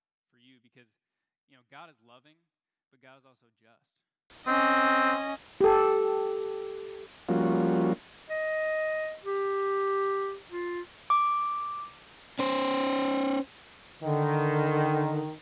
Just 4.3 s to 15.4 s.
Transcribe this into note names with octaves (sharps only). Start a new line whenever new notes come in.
C4 C#4 D#5
G4 A4
F3 G3 A#3 C#4 F4 F#4
D#5
G4
F4
D6
C#4 C5
D3 D#3